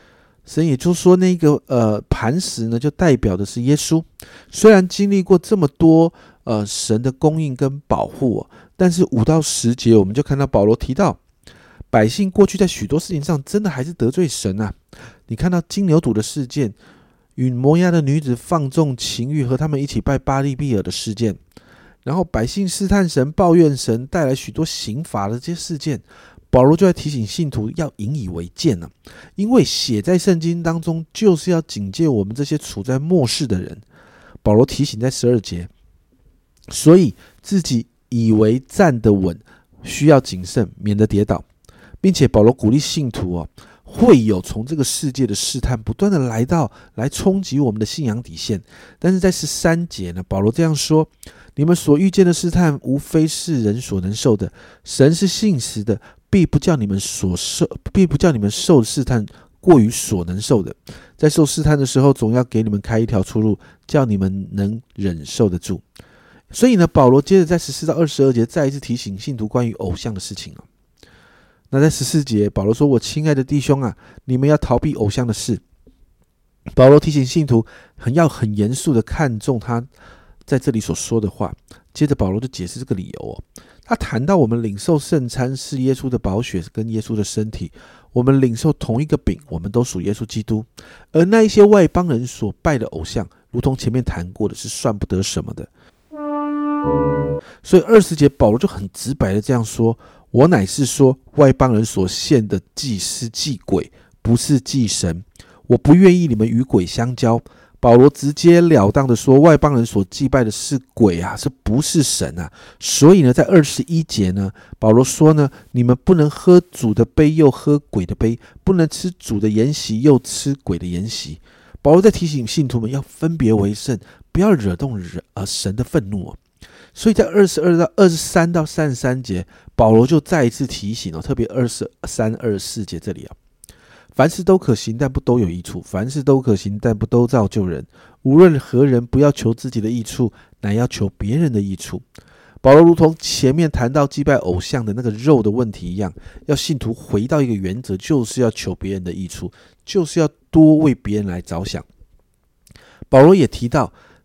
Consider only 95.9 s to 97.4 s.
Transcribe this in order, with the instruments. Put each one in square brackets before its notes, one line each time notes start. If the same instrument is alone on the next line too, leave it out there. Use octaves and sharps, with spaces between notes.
[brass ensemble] D4
[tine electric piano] D2 C#3 [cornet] B4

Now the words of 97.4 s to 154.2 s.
所以二十节保罗就很直白的这样说：“我乃是说外邦人所献的祭司祭鬼，不是祭神。我不愿意你们与鬼相交。”保罗直截了当的说，外邦人所祭拜的是鬼啊，这不是神啊。所以呢，在二十一节呢，保罗说呢，你们不能喝主的杯又喝鬼的杯，不能吃主的筵席又吃鬼的筵席。保罗在提醒信徒们要分别为圣，不要惹动人呃神的愤怒。所以在二十二到二十三到三十三节，保罗就再一次提醒哦，特别二十三、二十四节这里啊。凡事都可行，但不都有益处；凡事都可行，但不都造就人。无论何人，不要求自己的益处，乃要求别人的益处。保罗如同前面谈到击败偶像的那个肉的问题一样，要信徒回到一个原则，就是要求别人的益处，就是要多为别人来着想。保罗也提到，